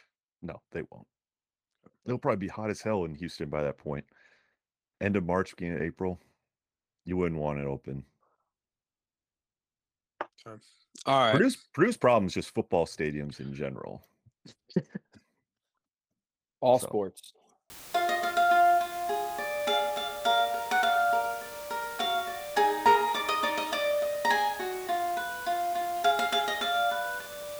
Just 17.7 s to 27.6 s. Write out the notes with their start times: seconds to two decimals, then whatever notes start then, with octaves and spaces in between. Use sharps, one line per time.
17.94 F4 F5
18.09 D#5
18.23 F4 F5
18.37 F5
18.51 F4
18.81 F4
19.09 G#4
19.38 D5
19.67 G#4 F5
19.96 D5 F5
20.25 A#4 F5
20.54 A#4
20.71 F#5
20.83 D5 F5
21.13 A#4
21.41 D5
21.71 A#4
21.99 F#4 F5
22.27 D5
22.56 D#4 G#4 G#5
22.86 G#4 A#4 A#5
23.14 D#4 D5 D6
23.29 D#5 D#6
23.43 D#4 D5 D6
23.57 D#5 D#6
23.72 D5 D#5 D6
24.02 D#5
24.25 A#5
24.30 G#4 D#5 G#5
24.59 F#4
24.89 F4
25.17 B4
25.46 F4
25.75 F4
26.04 G#4 F5
26.19 F5
26.32 G#4 F5
26.48 D#5
26.61 D5 F5
26.91 B4
27.20 D5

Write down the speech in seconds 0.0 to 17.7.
no, they won't. It'll probably be hot as hell in Houston by that point. End of March, beginning of April. You wouldn't want it open. All right. Purdue's, Purdue's problem is just football stadiums in general. All So- sports.